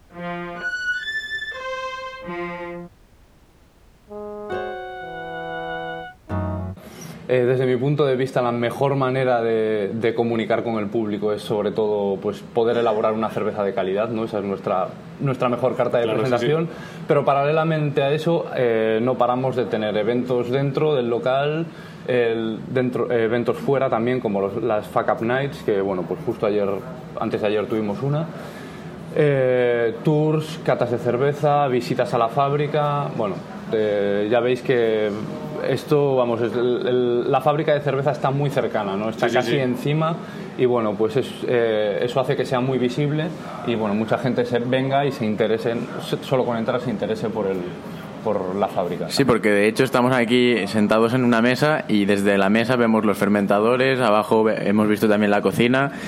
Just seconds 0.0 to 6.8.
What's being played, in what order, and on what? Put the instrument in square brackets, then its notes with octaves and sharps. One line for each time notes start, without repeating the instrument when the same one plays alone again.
[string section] F3
F#6
A6
C5
F3
[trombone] G#3
[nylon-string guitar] F#4 C5 C#5 [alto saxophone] F#5
[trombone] E3
[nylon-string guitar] F#2 E3 A3 [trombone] D#4